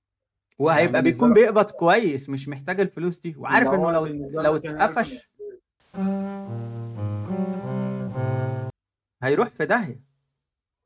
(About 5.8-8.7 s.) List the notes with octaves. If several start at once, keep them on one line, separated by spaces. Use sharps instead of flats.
G3
A#2
G#2
F#3 G3
C3 G3
A2 C3